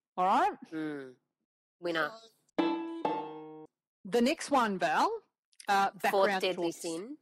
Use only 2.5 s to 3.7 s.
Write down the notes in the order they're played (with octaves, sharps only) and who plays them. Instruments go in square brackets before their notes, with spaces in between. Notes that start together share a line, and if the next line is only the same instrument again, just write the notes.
[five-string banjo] E4 A5
D#3 A5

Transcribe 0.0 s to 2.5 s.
All right. Mm. Winner.